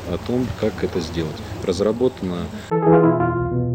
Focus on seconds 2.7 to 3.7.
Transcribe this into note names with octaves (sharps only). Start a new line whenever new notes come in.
E3 A4
G#4
E3
F4
B2 E4
E2 F4
C2
B2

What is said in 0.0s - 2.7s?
о том, как это сделать. Разработана